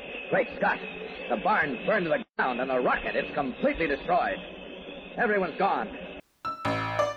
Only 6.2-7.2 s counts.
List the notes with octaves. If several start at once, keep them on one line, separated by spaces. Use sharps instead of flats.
E6
A1
D5